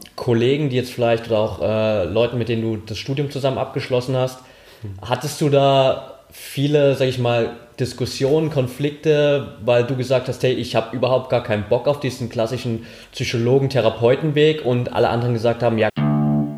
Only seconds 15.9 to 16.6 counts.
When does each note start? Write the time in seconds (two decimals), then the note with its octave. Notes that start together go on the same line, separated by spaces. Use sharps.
15.97 D2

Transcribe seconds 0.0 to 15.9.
Kollegen, die jetzt vielleicht oder auch äh, Leuten, mit denen du das Studium zusammen abgeschlossen hast? Hattest du da viele, sag ich mal, Diskussionen, Konflikte, weil du gesagt hast, hey, ich habe überhaupt gar keinen Bock auf diesen klassischen Psychologen-Therapeuten-Weg und alle anderen gesagt haben, ja,